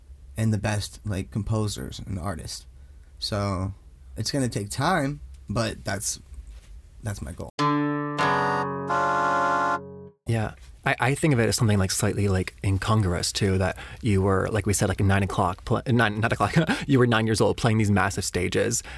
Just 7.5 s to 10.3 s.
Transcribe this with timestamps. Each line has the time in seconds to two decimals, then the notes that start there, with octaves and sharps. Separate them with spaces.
7.59 D3
8.18 F#2 A2 C#3 B3 D4 A#5
8.89 C#4 D4 F4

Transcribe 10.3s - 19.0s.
Yeah. I, I think of it as something like slightly like incongruous too. That you were like we said like nine o'clock, pl- nine not o'clock. you were nine years old playing these massive stages,